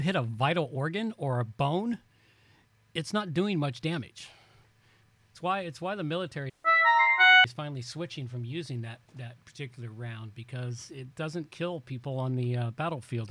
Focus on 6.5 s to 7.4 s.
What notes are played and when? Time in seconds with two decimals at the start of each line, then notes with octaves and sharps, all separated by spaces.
6.66 E5
6.85 A#5
6.99 C6
7.19 F#5